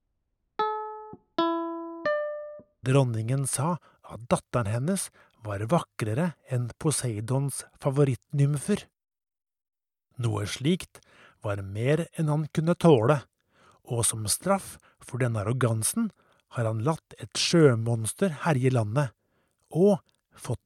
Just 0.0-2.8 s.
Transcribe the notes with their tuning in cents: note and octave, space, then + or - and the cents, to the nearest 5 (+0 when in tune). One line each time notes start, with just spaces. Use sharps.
A4 -40
E4 +20
D5 +25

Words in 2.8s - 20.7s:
dronningen sa at datteren hennes var vakrere enn Poseidons favorittnymfer. Noe slikt var mer enn han kunne tåle, og som straff for denne arrogansen har han latt et sjømonster herje landet, og fått